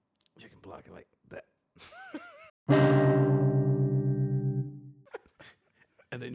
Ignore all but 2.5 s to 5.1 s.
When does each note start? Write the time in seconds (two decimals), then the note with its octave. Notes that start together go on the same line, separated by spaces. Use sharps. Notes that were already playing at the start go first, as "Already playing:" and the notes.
2.69 C2 C#3 D4 F4 G4 D#5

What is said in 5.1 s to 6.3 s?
And then